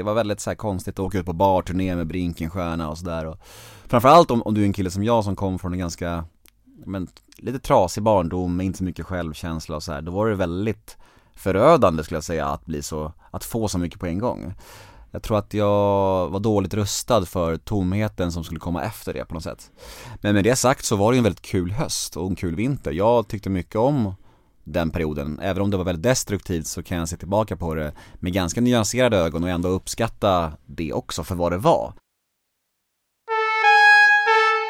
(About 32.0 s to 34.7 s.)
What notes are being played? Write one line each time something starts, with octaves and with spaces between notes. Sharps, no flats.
A4
G#5
A4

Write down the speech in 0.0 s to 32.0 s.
var väldigt så här konstigt att åka ut på barturné med Brinkenstjärna och sådär och Framförallt om, om du är en kille som jag som kom från en ganska, men lite trasig barndom med inte så mycket självkänsla och så här, då var det väldigt förödande skulle jag säga att bli så, att få så mycket på en gång jag tror att jag var dåligt rustad för tomheten som skulle komma efter det på något sätt Men med det sagt så var det ju en väldigt kul höst och en kul vinter. Jag tyckte mycket om den perioden. Även om det var väldigt destruktivt så kan jag se tillbaka på det med ganska nyanserade ögon och ändå uppskatta det också för vad det var.